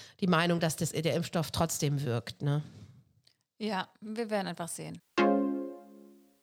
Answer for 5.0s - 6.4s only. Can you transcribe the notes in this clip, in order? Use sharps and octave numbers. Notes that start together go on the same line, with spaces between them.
G#3 C#4 F4 C5